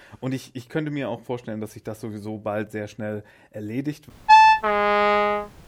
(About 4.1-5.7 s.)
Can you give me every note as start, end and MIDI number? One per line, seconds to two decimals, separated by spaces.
4.29 4.54 81
4.64 5.43 56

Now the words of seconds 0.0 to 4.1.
Und ich, ich könnte mir auch vorstellen, dass sich das sowieso bald sehr schnell erledigt,